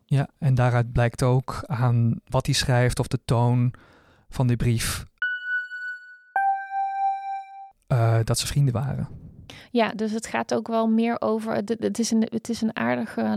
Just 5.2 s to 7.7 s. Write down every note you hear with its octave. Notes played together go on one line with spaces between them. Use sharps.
F#6
G5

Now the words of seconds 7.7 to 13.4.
uh, dat ze vrienden waren. Ja, dus het gaat ook wel meer over. Het is een, het is een aardige